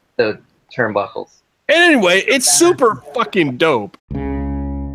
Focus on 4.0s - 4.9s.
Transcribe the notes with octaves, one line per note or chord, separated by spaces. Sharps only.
C#2 C#3